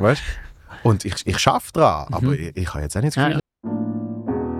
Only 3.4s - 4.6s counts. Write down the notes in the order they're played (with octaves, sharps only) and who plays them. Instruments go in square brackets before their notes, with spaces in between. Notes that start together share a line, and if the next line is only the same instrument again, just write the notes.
[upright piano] A2 F3 A#3 D4 F4
E2 B2 G#3 C#4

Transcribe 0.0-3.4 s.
Weißt? Und ich, ich schaffe daran, aber ich, ich habe jetzt auch nicht das Gefühl, Ja,